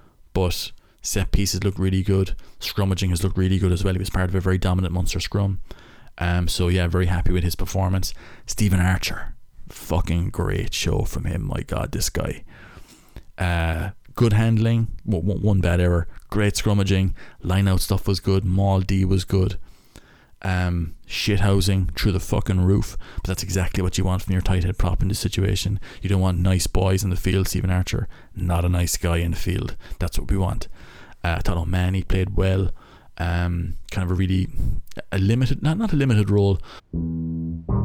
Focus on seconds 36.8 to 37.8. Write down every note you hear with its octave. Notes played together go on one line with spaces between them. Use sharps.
E2
D2 A#2 D#3 G3